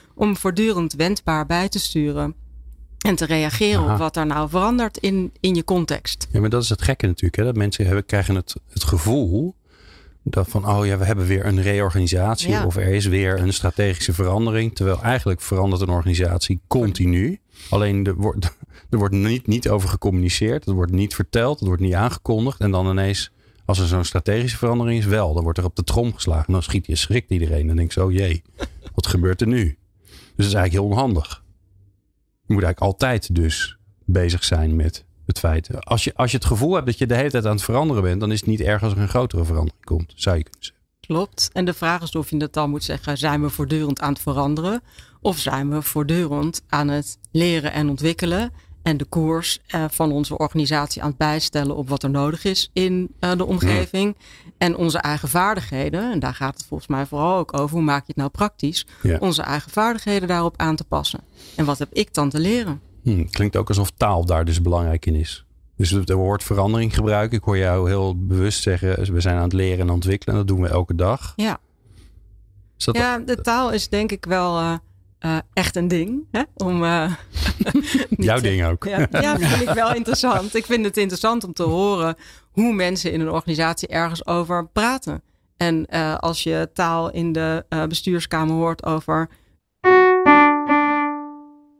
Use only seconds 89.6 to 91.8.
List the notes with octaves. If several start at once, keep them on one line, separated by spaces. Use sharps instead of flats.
F#4
D4
D4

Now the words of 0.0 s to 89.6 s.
om voortdurend wendbaar bij te sturen. En te reageren Aha. op wat er nou verandert in, in je context. Ja, maar dat is het gekke natuurlijk. Hè? Dat mensen hebben, krijgen het, het gevoel dat van, oh ja, we hebben weer een reorganisatie. Ja. Of er is weer een strategische verandering. Terwijl eigenlijk verandert een organisatie continu. Alleen er wordt, er wordt niet, niet over gecommuniceerd. Het wordt niet verteld. Het wordt niet aangekondigd. En dan ineens als er zo'n strategische verandering is, wel. Dan wordt er op de trom geslagen. Dan schiet je, schrikt iedereen. Dan denk je zo, jee, wat gebeurt er nu? Dus dat is eigenlijk heel onhandig. Je moet eigenlijk altijd dus bezig zijn met het feit. Als je, als je het gevoel hebt dat je de hele tijd aan het veranderen bent, dan is het niet erg als er een grotere verandering komt. Zou je kunnen zeggen. Klopt. En de vraag is of je het dan moet zeggen: zijn we voortdurend aan het veranderen? Of zijn we voortdurend aan het leren en ontwikkelen? En de koers uh, van onze organisatie aan het bijstellen op wat er nodig is in uh, de omgeving. Ja. En onze eigen vaardigheden, en daar gaat het volgens mij vooral ook over, hoe maak je het nou praktisch? Ja. Onze eigen vaardigheden daarop aan te passen. En wat heb ik dan te leren? Hm, klinkt ook alsof taal daar dus belangrijk in is. Dus het woord verandering gebruiken. Ik hoor jou heel bewust zeggen, we zijn aan het leren en ontwikkelen. En dat doen we elke dag. Ja, ja de taal is denk ik wel... Uh, uh, echt een ding. Hè? Om, uh, Jouw ding ook. Ja, ja, vind ik wel interessant. Ik vind het interessant om te horen hoe mensen in een organisatie ergens over praten. En uh, als je taal in de bestuurskamer hoort over